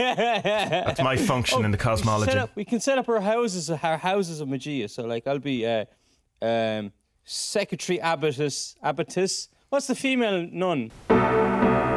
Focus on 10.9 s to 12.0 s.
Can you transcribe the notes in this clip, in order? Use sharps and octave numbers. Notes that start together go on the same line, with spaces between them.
C2 B2 A4
C2 B2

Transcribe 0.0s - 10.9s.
That's my function in the We, should cosmology. set up, we can set up our houses, our houses of Magia. So, like, I'll be uh, um, secretary abbotess. Abbotess. What's the female nun?